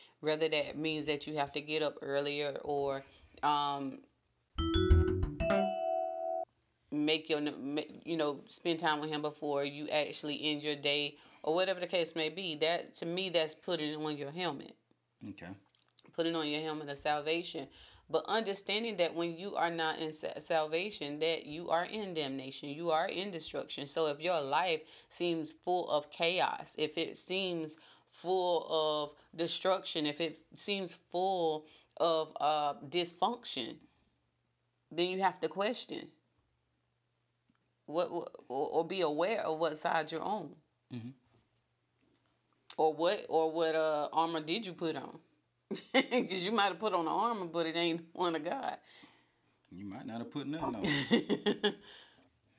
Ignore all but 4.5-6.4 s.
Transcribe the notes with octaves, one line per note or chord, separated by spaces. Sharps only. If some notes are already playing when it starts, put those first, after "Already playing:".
E2 E4
F#2 F#4
E2
F#2
D3
E3 E5
G3
F#5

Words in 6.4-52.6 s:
make your you know spend time with Him before you actually end your day or whatever the case may be. That to me, that's putting on your helmet. Okay. Putting on your helmet of salvation, but understanding that when you are not in salvation, that you are in damnation, you are in destruction. So if your life seems full of chaos, if it seems full of destruction, if it seems full of uh, dysfunction, then you have to question what, or be aware of what side you're on. Mm-hmm. Or what or what uh armor did you put on? Because you might have put on the armor, but it ain't one of God. You might not have put nothing on.